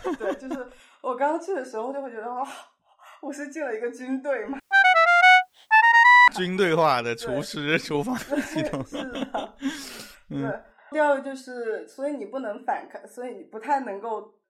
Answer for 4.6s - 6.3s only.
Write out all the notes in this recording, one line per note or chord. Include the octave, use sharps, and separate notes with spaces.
G5
F#5
E5
F5
F#5
A5
A#5
A#5
B5